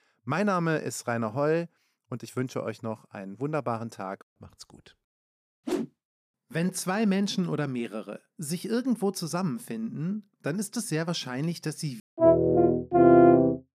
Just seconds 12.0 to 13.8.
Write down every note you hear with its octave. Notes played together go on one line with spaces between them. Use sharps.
E2 B2 E4
F4
E2 C3 E3 F4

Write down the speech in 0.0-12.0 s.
Mein Name ist Rainer Holl und ich wünsche euch noch einen wunderbaren Tag. Macht's gut. Wenn zwei Menschen oder mehrere sich irgendwo zusammenfinden, dann ist es sehr wahrscheinlich, dass sie